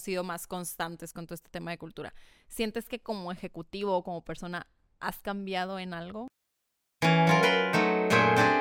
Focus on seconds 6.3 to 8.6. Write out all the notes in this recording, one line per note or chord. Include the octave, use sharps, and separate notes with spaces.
E3 C#4
F#3 F4 A#4
A#4 B4 B5 C6
F#3 A3 D#4
F#2 A#2 A3 G#4 C5 E5
C4 D4 G4 G#4 D5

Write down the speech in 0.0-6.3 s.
sido más constantes con todo este tema de cultura. ¿Sientes que como ejecutivo o como persona has cambiado en algo?